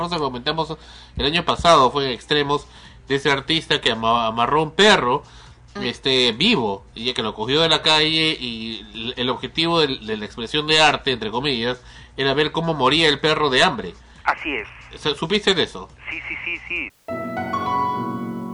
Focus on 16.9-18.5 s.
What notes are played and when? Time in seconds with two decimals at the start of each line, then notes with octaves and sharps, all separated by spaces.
17.08 B2 F#3 A#3 E4 E5
17.37 F#5
17.53 C#6
17.66 B5
17.94 B2 F#3 A#3 E4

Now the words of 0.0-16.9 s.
Rosa, que comentamos el año pasado, fue en extremos de ese artista que ama- amarró un perro este vivo y que lo cogió de la calle y el objetivo de, la expresión de arte entre comillas era ver cómo moría el perro de hambre. Así es. ¿Se- supiste de eso sí sí sí sí